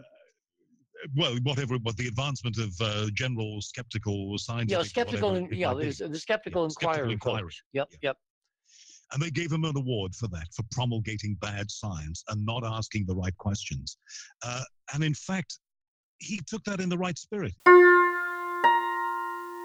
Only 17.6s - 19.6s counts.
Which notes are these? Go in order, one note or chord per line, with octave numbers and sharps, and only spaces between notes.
F4
A#5